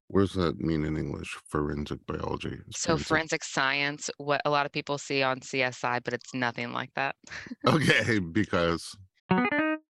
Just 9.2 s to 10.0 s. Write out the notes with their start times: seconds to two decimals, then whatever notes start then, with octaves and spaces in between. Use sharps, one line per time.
9.31 F#3
9.38 B3
9.45 G#4
9.52 D4
9.58 D#4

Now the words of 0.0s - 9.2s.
What does that mean in English? Forensic biology. So Forensic- forensic science, what a lot of people see on CSI, but it's nothing like that. Okay, because